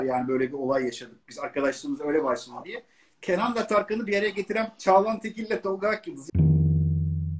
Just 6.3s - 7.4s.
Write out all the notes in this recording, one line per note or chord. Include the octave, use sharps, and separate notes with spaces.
F2 D#3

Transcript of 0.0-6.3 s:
Yani böyle bir olay yaşadık. Biz arkadaşlığımız öyle başladı diye. Kenan'la Tarkan'ı bir araya getiren Çağlan Tekin'le Tolga Akyıldız.